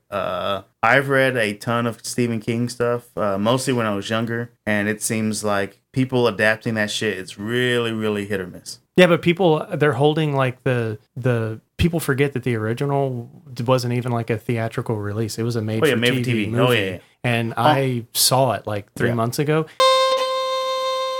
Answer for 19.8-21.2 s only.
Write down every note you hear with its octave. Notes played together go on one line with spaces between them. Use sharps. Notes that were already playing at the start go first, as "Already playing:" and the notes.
Already playing: C5
C5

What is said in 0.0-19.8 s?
Uh, I've read a ton of Stephen King stuff, uh, mostly when I was younger, and it seems like people adapting that shit. It's really, really hit or miss. Yeah, but people they're holding like the the people forget that the original wasn't even like a theatrical release. It was a made Oh, yeah, for made for TV, TV. Oh, movie. Oh, yeah, yeah. And oh. I saw it like three months ago.